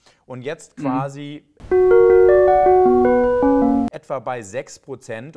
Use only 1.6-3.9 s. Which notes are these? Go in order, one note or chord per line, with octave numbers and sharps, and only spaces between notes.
F#4
A#4
F#4
D5
F#5
F#4
B3
B4
B4
C#4
A#3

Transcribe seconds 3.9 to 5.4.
etwa bei 6 Prozent.